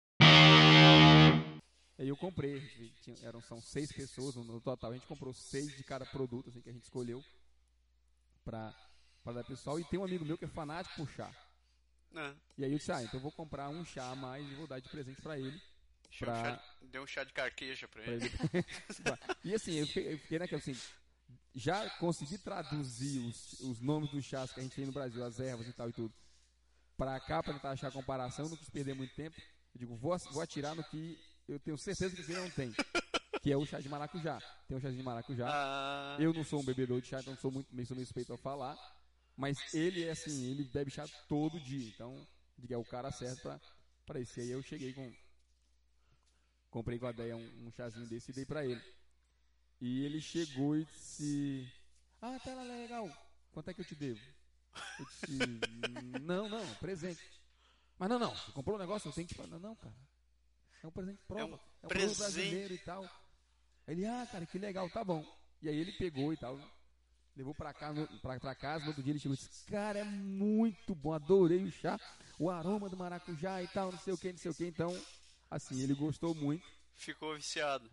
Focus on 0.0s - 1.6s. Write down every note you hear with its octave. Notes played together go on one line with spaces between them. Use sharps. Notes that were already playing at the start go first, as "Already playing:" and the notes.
D#2 D#4